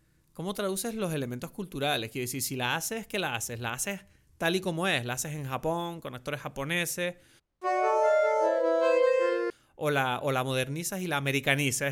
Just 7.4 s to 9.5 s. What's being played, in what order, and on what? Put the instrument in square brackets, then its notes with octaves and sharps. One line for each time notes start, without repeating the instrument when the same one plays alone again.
[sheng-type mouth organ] F#4 [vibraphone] D5
[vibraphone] D#5
[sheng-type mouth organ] A4
[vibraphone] D#5
[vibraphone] D#5 [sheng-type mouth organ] F5
[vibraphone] D5
[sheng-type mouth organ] A4
[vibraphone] C#5
[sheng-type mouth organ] E4 [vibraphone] C5
[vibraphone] B4
[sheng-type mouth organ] E4
[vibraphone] B4 [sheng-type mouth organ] C5
[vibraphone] B4
[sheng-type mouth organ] C5
[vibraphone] A#4
[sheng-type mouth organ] F4 [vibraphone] A#4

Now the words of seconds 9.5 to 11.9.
o la, o la modernizas y la americanizas.